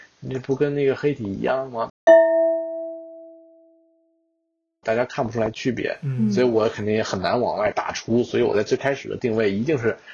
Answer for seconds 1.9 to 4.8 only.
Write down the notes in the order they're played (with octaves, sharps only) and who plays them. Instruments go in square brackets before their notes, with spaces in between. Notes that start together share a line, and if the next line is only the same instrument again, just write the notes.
[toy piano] E4 E5